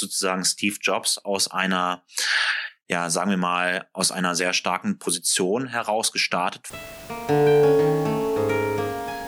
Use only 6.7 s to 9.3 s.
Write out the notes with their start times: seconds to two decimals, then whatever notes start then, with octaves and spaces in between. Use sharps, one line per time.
6.73 E5
7.10 A#3
7.29 D3
7.46 G5
7.63 C#4
7.79 D#3
8.05 A3
8.36 G#2
8.49 A#4
8.78 A#3
9.08 G#5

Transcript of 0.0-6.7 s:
sozusagen Steve Jobs aus einer ja, sagen wir mal, aus einer sehr starken Position heraus gestartet,